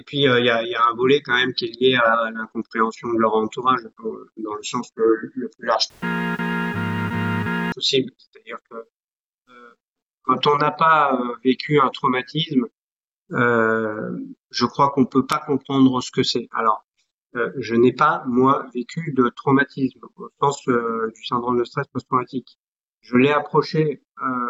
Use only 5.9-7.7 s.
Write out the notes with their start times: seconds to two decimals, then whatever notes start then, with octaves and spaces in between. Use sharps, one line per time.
6.02 F3 A#3 G#4
6.39 F3 A#3 G#4
6.74 G#2 F3 A#3
7.10 G#2 F3 A#3
7.46 F3 A#3 G#4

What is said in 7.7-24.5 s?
possible. C'est-à-dire que quand on n'a pas vécu un traumatisme, je crois qu'on peut pas comprendre ce que c'est. Alors, je n'ai pas moi vécu de traumatisme au sens du syndrome de stress post-traumatique je l'ai approché